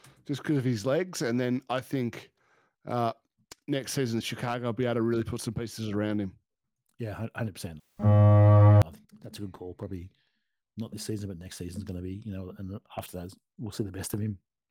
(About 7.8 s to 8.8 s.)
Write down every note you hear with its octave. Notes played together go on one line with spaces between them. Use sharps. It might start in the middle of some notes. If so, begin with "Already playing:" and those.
G#2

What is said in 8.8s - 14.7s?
I think that's a good call. Probably not this season, but next season's going to be. You know, and after that, we'll see the best of him.